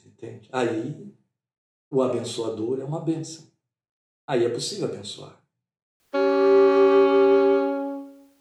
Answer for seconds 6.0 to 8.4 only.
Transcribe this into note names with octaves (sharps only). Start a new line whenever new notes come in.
C#4 G4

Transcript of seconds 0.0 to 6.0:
entende? Aí o abençoador é uma benção. Aí é possível abençoar.